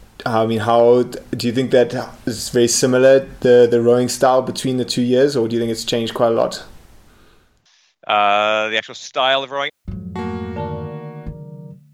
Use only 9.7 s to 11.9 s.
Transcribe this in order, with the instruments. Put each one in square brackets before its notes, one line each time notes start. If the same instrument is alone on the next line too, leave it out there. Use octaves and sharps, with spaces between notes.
[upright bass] F2 G#2 [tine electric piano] F#3
[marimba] A3 [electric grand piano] A#3 F#4
[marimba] D3 A5 [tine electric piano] D#3 A#4 D5
[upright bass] C#3 F#3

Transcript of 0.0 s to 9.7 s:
I mean, how do you think that is very similar the the rowing style between the two years, or do you think it's changed quite a lot? Uh, the actual style of rowing.